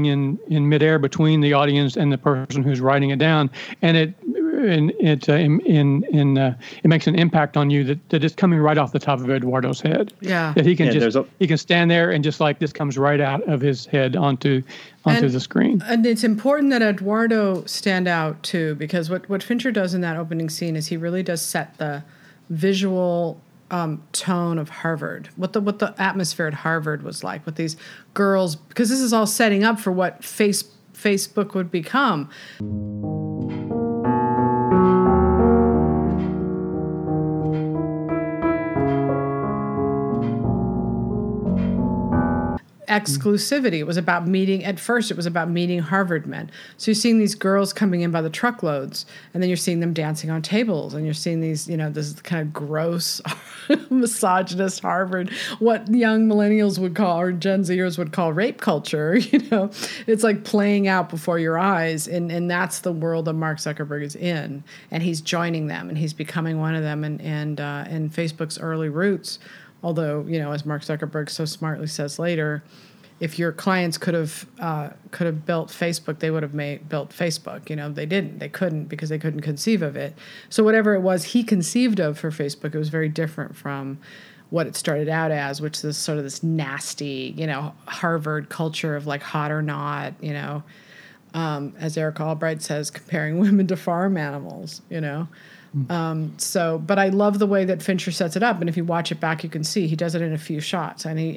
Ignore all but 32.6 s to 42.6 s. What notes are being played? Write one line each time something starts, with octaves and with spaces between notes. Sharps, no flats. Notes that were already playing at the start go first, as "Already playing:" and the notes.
Already playing: G#2 D#4
G#2
D#3
B2
A#3
B2
B2
F#3
D#2
A#3
D#3
F#3
F#3
D#3
D#3
D#3
E4
E4
E4
C#3
C#4
G#3
C#3
A#2
B1
A#2
G#3
F#1
B2
E2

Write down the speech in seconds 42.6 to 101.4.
Exclusivity. It was about meeting. At first, it was about meeting Harvard men. So you're seeing these girls coming in by the truckloads, and then you're seeing them dancing on tables, and you're seeing these, you know, this kind of gross, misogynist Harvard, what young millennials would call or Gen Zers would call rape culture. You know, it's like playing out before your eyes, and and that's the world that Mark Zuckerberg is in, and he's joining them, and he's becoming one of them, and and uh, and Facebook's early roots. Although you know, as Mark Zuckerberg so smartly says later, if your clients could have uh, could have built Facebook, they would have made built Facebook. You know, they didn't. They couldn't because they couldn't conceive of it. So whatever it was he conceived of for Facebook, it was very different from what it started out as, which is sort of this nasty, you know, Harvard culture of like hot or not, you know, um, as Eric Albright says, comparing women to farm animals, you know. Um, so, but I love the way that Fincher sets it up, and if you watch it back, you can see he does it in a few shots, and he